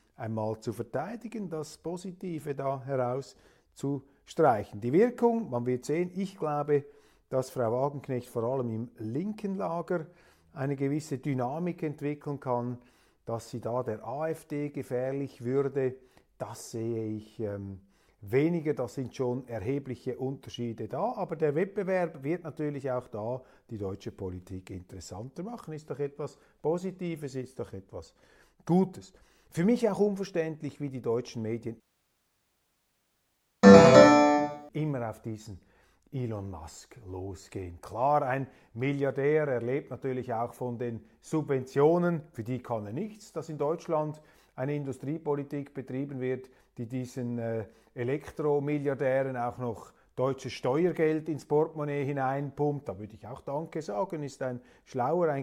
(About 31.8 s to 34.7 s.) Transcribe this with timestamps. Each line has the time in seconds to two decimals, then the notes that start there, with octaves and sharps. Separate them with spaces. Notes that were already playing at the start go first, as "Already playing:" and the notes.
33.64 G2
33.74 E3
33.84 C3
33.95 D3